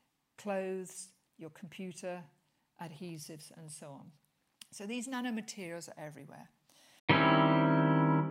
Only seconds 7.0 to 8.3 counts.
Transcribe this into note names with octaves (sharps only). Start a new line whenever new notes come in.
D#3 G3 C4 C#4 E4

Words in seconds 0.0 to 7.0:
clothes, your computer, adhesives, and so on. So these nanomaterials are everywhere.